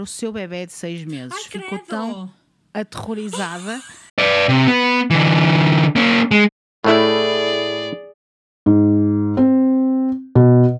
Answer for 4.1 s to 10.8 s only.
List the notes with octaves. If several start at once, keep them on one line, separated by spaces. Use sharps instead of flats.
B4 D5
C3
B3
D3 E3
A#3 C#4
G#3
A2 A3 E4 G#4 D5
G#2
C4
B2